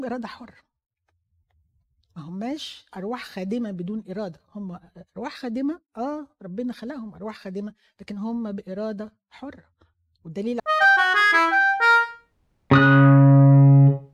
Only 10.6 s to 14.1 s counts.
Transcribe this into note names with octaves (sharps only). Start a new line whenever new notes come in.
D#5
G5
F#4
G#4
E4
G5
A#4
C#3 D#6 F#6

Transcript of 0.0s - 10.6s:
إرادة حرة. ما هماش أرواح خادمة بدون إرادة. هم أرواح خادمة آه ربنا خلقهم أرواح خادمة لكن هم بإرادة حرة. والدليل